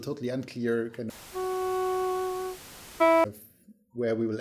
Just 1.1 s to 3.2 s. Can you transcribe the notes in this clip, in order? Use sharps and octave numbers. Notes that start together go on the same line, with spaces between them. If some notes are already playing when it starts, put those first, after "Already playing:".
F#4
E4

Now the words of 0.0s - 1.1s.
totally unclear kind